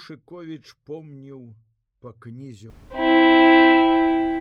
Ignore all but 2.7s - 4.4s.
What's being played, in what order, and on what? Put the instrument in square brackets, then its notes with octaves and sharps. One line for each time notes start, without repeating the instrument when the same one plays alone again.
[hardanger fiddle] C4 E4